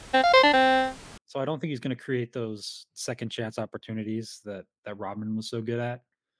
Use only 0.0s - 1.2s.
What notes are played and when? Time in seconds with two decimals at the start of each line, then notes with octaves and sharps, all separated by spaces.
0.14 C4
0.24 F5
0.33 C5
0.43 D4
0.53 C4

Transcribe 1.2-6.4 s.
So I don't think he's going to create those second chance opportunities that that Rodman was so good at.